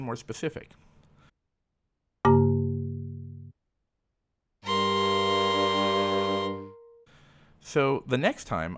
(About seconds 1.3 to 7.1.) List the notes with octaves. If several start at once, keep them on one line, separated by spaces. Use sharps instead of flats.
G2 C#3 A#3 G4 A#5
G2 A#4 C6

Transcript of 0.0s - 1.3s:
more specific.